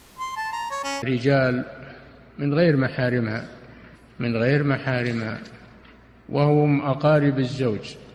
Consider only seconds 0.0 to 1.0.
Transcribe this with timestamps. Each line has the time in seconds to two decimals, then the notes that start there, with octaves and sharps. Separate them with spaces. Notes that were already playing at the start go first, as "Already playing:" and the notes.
0.19 C6
0.37 A5
0.53 A#5
0.71 C#5
0.84 C#4